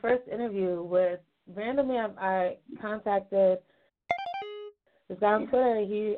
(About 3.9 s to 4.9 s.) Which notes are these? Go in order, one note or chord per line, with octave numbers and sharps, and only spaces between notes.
F5
G5
F5
G5
G#4